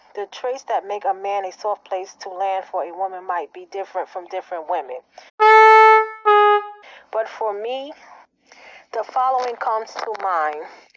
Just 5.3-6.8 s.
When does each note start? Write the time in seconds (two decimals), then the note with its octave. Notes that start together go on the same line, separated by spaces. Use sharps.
5.41 A4
6.26 G#4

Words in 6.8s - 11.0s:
But for me, the following comes to mind.